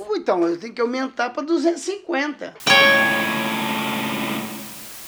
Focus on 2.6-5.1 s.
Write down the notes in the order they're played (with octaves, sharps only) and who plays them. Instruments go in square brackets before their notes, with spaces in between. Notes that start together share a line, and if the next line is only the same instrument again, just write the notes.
[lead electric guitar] C#2 A2 [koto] C#5 G5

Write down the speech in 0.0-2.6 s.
Ou Então, eu tenho que aumentar para 250.